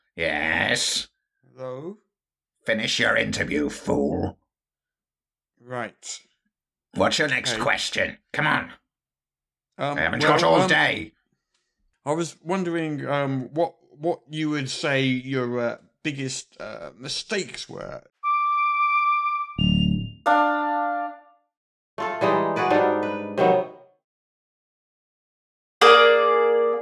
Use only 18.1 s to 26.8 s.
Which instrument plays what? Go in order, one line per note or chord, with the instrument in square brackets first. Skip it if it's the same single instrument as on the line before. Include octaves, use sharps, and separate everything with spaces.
[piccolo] D6
[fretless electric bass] D1 [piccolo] F7
[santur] D4 F5
[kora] A3 F4 A4
E3 G3 G#3 D#4
F#4 G#4 B4 D5
G#2 G3 D4 D#4
B4
C3 D#3 F#3 B3
[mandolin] A#3 G#4 D5